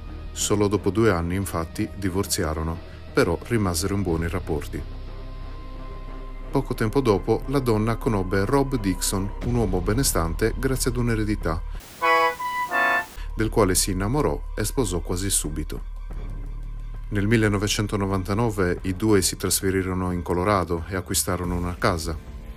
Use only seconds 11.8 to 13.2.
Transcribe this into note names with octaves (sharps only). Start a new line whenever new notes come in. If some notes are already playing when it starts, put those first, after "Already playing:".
E4 B4 G#5 B5 C#6
B5
B3 C#4 E4 F4 A5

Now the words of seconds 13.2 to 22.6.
del quale si innamorò e sposò quasi subito. Nel 1999 i due si trasferirono in Colorado e acquistarono una casa,